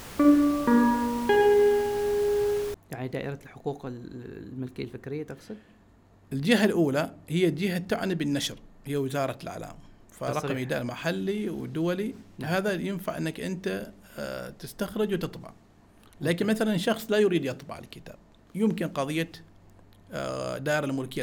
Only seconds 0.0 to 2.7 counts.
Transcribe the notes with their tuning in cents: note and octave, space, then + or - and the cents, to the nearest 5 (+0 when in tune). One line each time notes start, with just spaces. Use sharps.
D4 -15
A#3 +40
G#4 -15